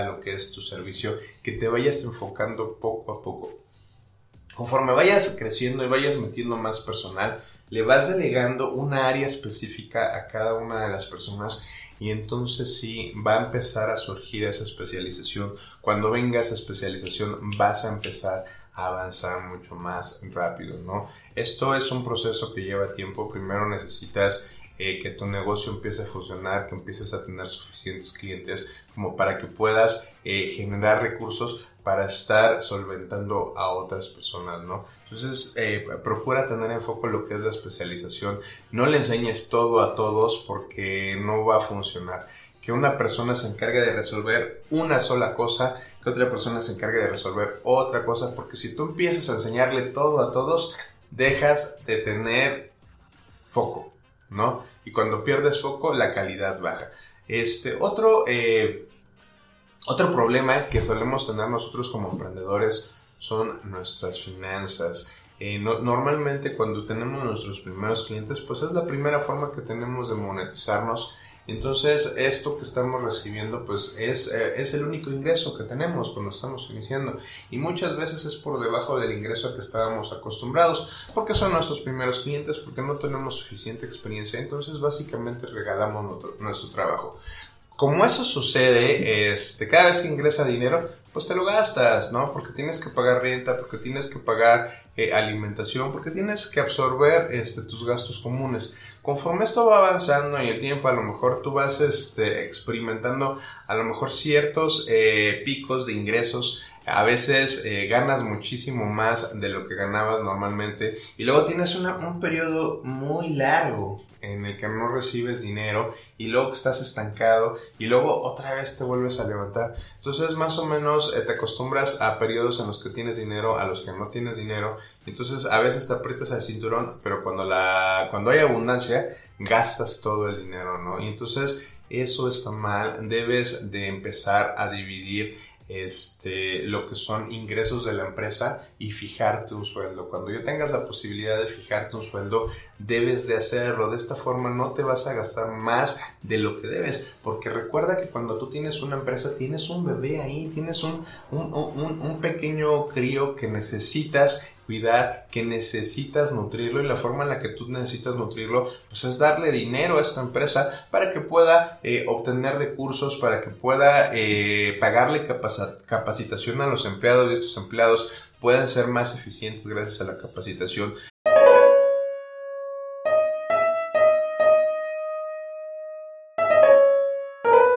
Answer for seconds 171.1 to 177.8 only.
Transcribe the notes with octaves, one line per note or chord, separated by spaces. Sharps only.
D#5
C#5
B4
C#5
D#5
E5
D#5
D#5
E5
D#5
C#5
A#4
B4